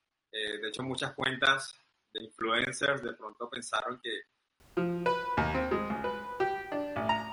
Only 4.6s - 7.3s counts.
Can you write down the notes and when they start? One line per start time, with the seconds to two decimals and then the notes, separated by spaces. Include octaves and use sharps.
4.77 F3
5.06 B4
5.37 D#2
5.54 C4
5.71 G#3
5.90 C#2
6.04 B4
6.40 G4
6.72 D4
6.96 A1
7.09 A#5